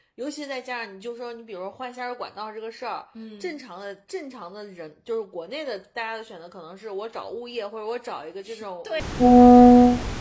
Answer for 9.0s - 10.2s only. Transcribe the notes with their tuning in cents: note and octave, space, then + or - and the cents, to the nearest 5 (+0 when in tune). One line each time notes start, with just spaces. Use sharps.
B3 -10